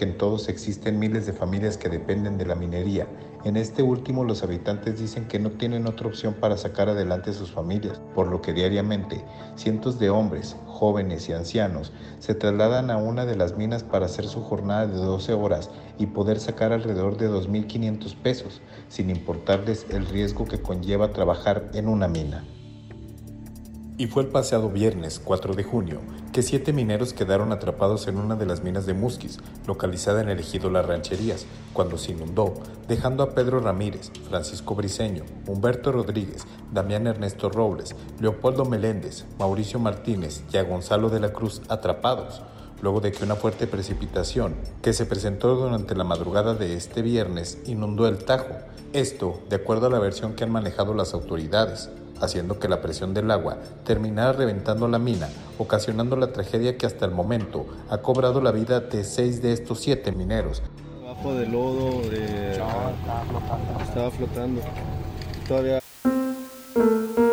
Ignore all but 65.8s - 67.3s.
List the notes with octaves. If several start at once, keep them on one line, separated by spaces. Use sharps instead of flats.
C4
A#3
A3
A#3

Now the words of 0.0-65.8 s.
que en todos existen miles de familias que dependen de la minería, en este último los habitantes dicen que no tienen otra opción para sacar adelante a sus familias, por lo que diariamente cientos de hombres, jóvenes y ancianos se trasladan a una de las minas para hacer su jornada de 12 horas y poder sacar alrededor de 2.500 pesos, sin importarles el riesgo que conlleva trabajar en una mina. Y fue el pasado viernes 4 de junio que siete mineros quedaron atrapados en una de las minas de Musquis, localizada en el ejido Las Rancherías, cuando se inundó, dejando a Pedro Ramírez, Francisco Briceño, Humberto Rodríguez, Damián Ernesto Robles, Leopoldo Meléndez, Mauricio Martínez y a Gonzalo de la Cruz atrapados, luego de que una fuerte precipitación que se presentó durante la madrugada de este viernes inundó el Tajo. Esto, de acuerdo a la versión que han manejado las autoridades haciendo que la presión del agua terminara reventando la mina, ocasionando la tragedia que hasta el momento ha cobrado la vida de seis de estos siete mineros. Bajo de lodo, de... estaba flotando. Estaba flotando. Todavía